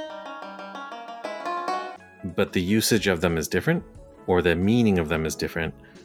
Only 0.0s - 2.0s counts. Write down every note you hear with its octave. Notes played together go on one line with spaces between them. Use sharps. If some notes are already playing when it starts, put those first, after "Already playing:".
Already playing: D#4
G3
C#4
G3
G3
C#4
A#3
A#3
G#3 E4
C#4
F4
C#4
F#4
G#3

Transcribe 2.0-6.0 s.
but the usage of them is different, or the meaning of them is different,